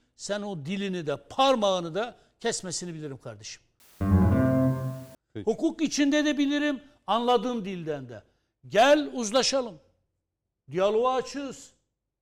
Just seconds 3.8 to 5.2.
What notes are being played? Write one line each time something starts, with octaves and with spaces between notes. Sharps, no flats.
G2
F#2
A2
C3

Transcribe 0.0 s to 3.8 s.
Sen o dilini de parmağını da kesmesini bilirim kardeşim.